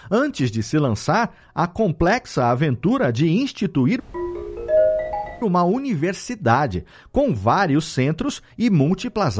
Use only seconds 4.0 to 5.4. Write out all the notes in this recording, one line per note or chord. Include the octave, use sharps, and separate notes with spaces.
F4
G#4
A#4
D#5
C5
F5
G#5
F5